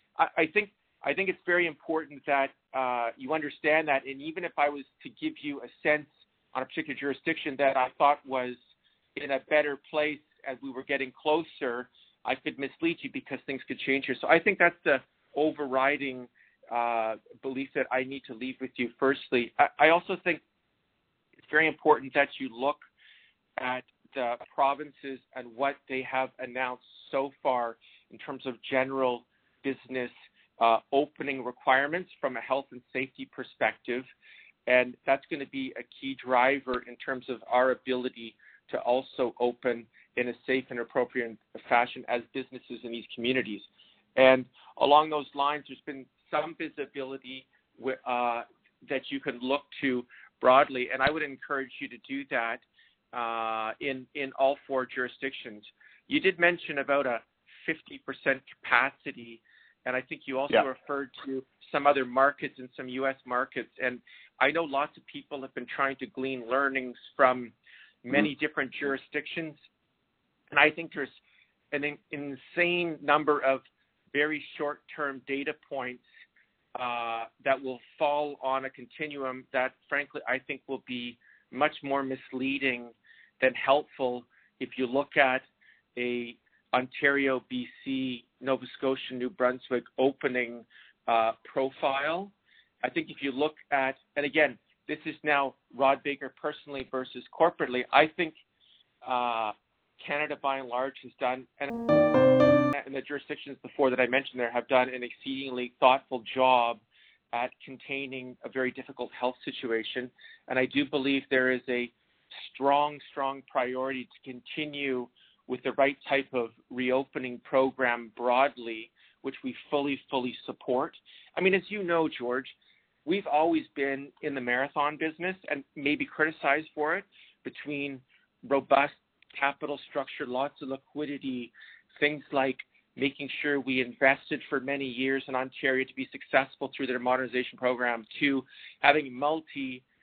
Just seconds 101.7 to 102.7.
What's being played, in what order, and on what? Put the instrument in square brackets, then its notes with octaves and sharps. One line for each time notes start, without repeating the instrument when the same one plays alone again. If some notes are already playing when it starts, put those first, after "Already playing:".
Already playing: [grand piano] A#3
D#3 D5
C3 C5
D4 D5